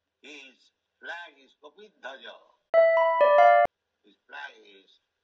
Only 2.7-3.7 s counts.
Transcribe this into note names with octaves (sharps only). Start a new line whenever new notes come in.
E5
B5
D5
F5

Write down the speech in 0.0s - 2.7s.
his flag is Kapidhaja.